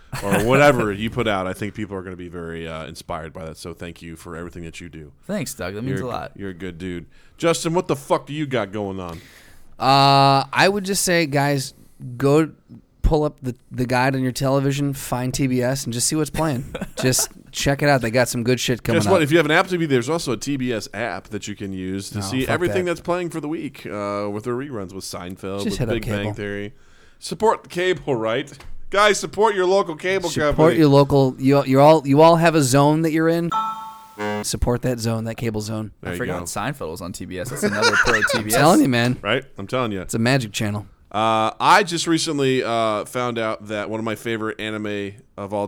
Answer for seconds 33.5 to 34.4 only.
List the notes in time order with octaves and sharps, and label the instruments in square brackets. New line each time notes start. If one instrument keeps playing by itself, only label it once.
[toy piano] A5 C#6 E6
[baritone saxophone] G#2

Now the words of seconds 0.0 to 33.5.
or whatever you put out. I think people are going to be very uh, inspired by that. So thank you for everything that you do. Thanks, Doug. That means You're, a lot. You're a good dude. Justin, what the fuck do you got going on? Uh, I would just say, guys, go pull up the, the guide on your television, find TBS, and just see what's playing. just check it out. They got some good shit coming Guess what? up. If you have an Apple TV, there's also a TBS app that you can use to Oh, see fuck everything that. that's playing for the week uh, with their reruns with Seinfeld, Just with up Big Bang. Theory. Support the cable, right? Guys, support your local cable company. Support company. your local. You you all you all have a zone that you're in.